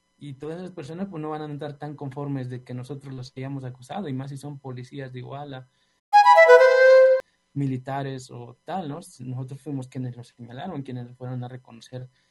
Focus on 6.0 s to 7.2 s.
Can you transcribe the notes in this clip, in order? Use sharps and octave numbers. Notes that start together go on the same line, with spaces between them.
G#5
B5
E5
B4
C5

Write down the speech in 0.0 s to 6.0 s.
y todas esas personas pues no van a estar tan conformes de que nosotros los hayamos acusado y más si son policías de Iguala,